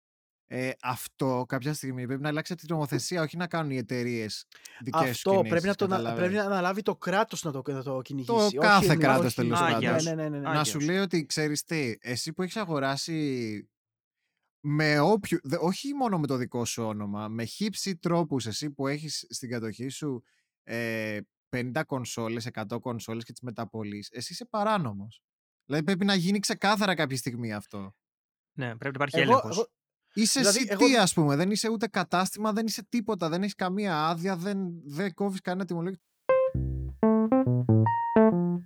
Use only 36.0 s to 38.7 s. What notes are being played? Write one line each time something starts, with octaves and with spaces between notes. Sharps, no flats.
C5
C2
A3
C4
B2
A2
A#5
A3
F3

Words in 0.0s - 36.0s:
Ε, αυτό κάποια στιγμή πρέπει να αλλάξει την νομοθεσία, όχι να κάνουν οι εταιρείες δικές Αυτό πρέπει να, το, να- πρέπει να αναλάβει το κράτος να το, να το κυνηγήσει. όχι κάθε εμείς, κράτος, όχι- τέλος πάντων. Ναι, ναι, ναι, ναι, ναι. Α, να Άγιος. σου λέει ότι ξέρεις τι, εσύ που έχεις αγοράσει με όποιο, δε- όχι μόνο με το δικό σου όνομα, με χύψη τρόπους εσύ που έχεις στην κατοχή σου ε, 50 κονσόλες, 100 κονσόλες και τις μεταπολείς, εσύ είσαι παράνομος. Δηλαδή πρέπει να γίνει ξεκάθαρα κάποια στιγμή αυτό. ναι, πρέπει να υπάρχει Εγώ, έλεγχος. Εγώ, Είσαι Δηλαδή, εσύ εγώ- τι, ας πούμε, δεν είσαι ούτε κατάστημα, δεν είσαι τίποτα, δεν έχεις καμία άδεια, δεν, δεν κόβεις κανένα τιμολόγιο.